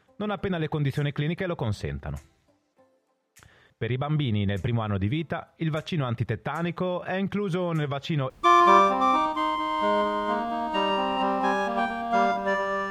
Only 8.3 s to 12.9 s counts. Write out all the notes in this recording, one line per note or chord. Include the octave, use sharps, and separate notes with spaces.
F4 D6
G3 D6
C4
D6
D#4
D#4 C6
D#4
G#3
D#4
A#3
D#4
G3 A#5
C4
G3
G3 G#5
A#3
G5
A#3
G3 F5
G3
D5
G3